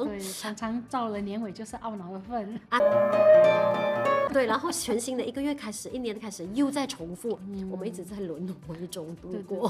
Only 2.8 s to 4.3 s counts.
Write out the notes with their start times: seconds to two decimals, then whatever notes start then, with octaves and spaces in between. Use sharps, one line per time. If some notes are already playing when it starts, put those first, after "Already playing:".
Already playing: G#3 D5
2.91 A#2
3.12 A#2 D#5
3.34 F3
3.44 D5
3.55 G#3
3.74 A#2 D5
3.96 A#2
4.05 C#5